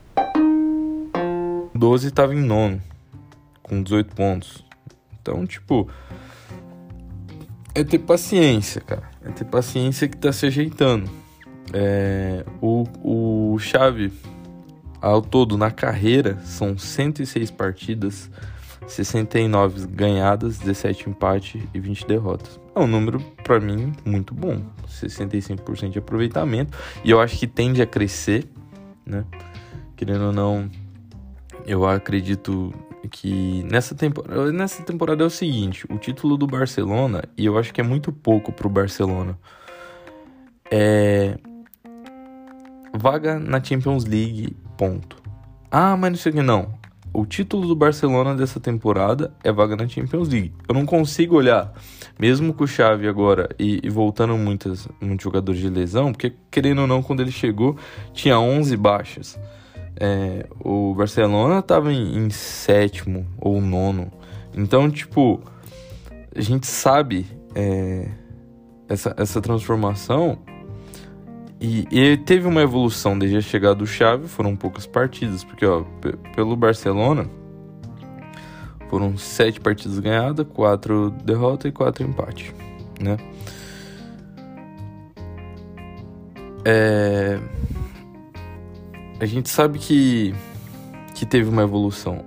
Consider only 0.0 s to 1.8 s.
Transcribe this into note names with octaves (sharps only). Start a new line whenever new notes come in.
G5
D#4
F3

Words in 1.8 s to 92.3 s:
12 tava em nono, com 18 pontos. Então, tipo, é ter paciência, cara. É ter paciência que tá se ajeitando. É, o, o Xavi ao todo, na carreira, são 106 partidas, 69 ganhadas, 17 empates e 20 derrotas. É um número, para mim, muito bom. 65% de aproveitamento. E eu acho que tende a crescer, né? Querendo ou não, eu acredito que nessa temporada, nessa temporada é o seguinte: o título do Barcelona, e eu acho que é muito pouco pro Barcelona, é vaga na Champions League Ponto. Ah, mas não sei o que não. O título do Barcelona dessa temporada é vaga na Champions League. Eu não consigo olhar, mesmo com o Xavi agora e, e voltando muitas, muitos jogadores de lesão, porque querendo ou não, quando ele chegou, tinha 11 baixas. É, o Barcelona estava em, em sétimo ou nono. Então, tipo, a gente sabe é, essa, essa transformação e, e teve uma evolução desde a chegada do Xavi, foram poucas partidas, porque ó, pelo Barcelona foram sete partidas ganhadas, quatro derrotas e quatro empates, né? É... A gente sabe que que teve uma evolução.